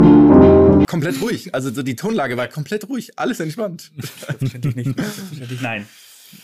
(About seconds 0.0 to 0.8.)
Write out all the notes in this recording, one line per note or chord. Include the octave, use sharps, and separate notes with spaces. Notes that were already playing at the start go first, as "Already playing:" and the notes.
Already playing: D2 D3 F3
F2 C3 G3 C4 D#4
D3 G3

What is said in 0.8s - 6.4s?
komplett ruhig. Also so die Tonlage war komplett ruhig, alles entspannt. Selbstverständlich nicht. Selbstverständlich nein.